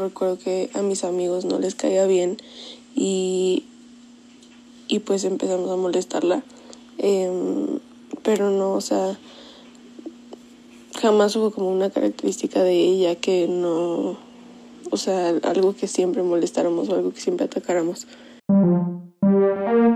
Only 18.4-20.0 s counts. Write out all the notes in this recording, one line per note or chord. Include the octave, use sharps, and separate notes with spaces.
G3
F3
G3
G3
A#3